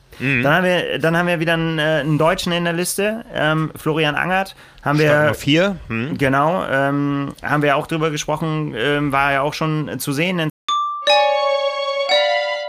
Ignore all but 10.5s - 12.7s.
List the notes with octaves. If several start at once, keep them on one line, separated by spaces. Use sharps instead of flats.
D6
C#5 D5 G#5 C#6
D5 F5 F#5 B5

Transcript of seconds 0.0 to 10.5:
Mhm. Dann, haben wir, dann haben wir wieder einen, äh, einen Deutschen in der Liste, ähm, Florian Angert. Haben wir vier. Mhm. Genau, ähm, haben wir auch drüber gesprochen, ähm, war ja auch schon zu sehen in